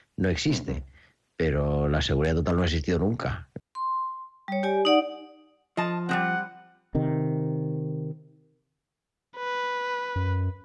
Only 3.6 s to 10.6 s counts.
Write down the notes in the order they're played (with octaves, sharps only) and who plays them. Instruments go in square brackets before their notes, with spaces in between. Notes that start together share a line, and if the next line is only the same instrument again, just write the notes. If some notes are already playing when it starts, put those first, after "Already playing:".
[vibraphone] C6
G3 C#5
G4 D5 G#5
D#4 D5 F#5
[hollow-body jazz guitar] F3 [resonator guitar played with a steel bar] D#5 A5
[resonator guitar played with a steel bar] G3 G#3 C4 [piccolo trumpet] F#5
[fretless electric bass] C3 D#3
[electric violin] B4
[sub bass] F#2